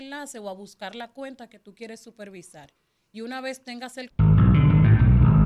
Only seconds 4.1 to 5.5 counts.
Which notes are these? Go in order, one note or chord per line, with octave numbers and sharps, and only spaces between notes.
G#1
B1
D3
G#1
A2
B1
G#1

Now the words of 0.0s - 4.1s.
enlace o a buscar la cuenta que tú quieres supervisar. Y una vez tengas el